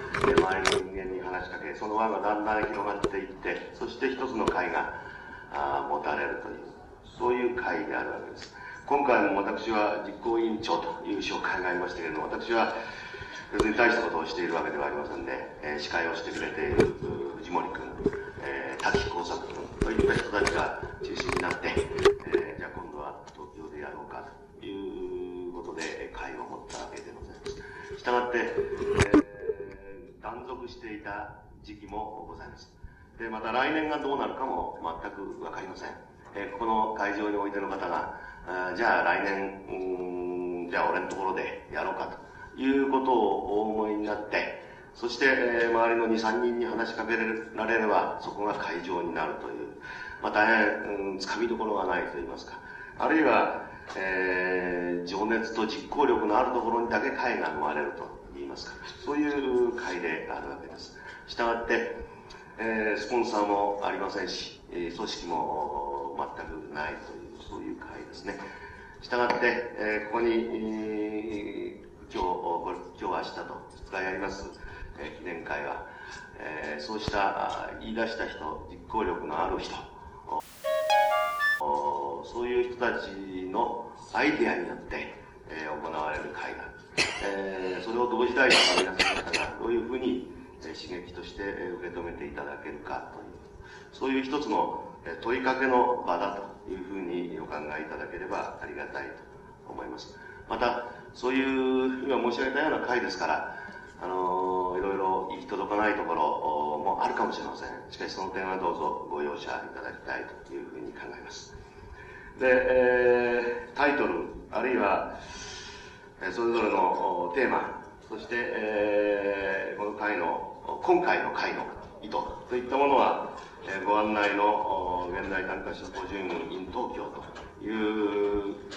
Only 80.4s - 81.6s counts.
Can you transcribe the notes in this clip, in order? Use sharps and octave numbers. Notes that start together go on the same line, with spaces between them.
C#5 D#5
D5 F#5 G#5
F5 D6
A6